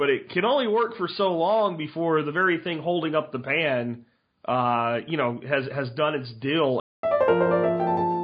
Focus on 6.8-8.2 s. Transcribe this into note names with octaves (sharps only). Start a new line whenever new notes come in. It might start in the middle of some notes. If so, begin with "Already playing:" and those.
E5
D5
C5
F3 A#4
C5
F3
D5
F3 E5
F3 G5
A5
F3 A5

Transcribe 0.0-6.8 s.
but it can only work for so long before the very thing holding up the pan, uh, you know, has has done its deal